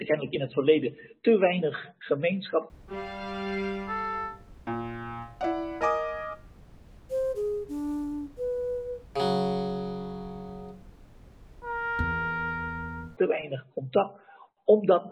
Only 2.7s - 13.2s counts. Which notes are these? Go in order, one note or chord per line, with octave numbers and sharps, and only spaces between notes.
G3 F5
A4
A#2
E4 D5 F#5
A#4 D#5 G#5 D6 D#6
C5
G#4
D4
B4
C#3 F#3
A#4
E2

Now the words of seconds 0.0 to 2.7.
kennelijk in het verleden te weinig gemeenschap,